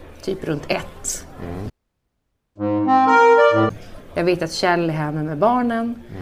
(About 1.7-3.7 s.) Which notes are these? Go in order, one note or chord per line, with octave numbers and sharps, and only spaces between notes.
G#2
C4
A#4
D5
A2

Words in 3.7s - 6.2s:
Jag vet att Kjell är hemma med barnen.